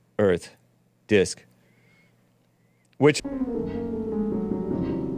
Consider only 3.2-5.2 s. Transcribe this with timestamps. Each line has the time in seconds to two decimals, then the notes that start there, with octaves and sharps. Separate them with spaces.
3.25 C#4
3.32 C4
3.39 B3
3.47 A#3
3.54 F#2 D#3 A3
3.74 A#3
3.93 A3
4.07 A3
4.12 G#3
4.32 F#3
4.51 F#3
4.63 G3
4.71 F2 C#3 E3 F#3
4.85 G3
4.89 F#3